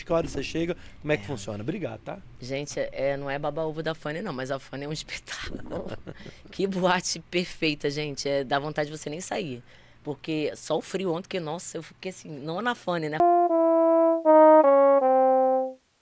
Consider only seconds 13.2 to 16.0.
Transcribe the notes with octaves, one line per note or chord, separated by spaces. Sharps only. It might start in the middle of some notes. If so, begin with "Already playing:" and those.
Already playing: F4
E4
D#4
C#4
C4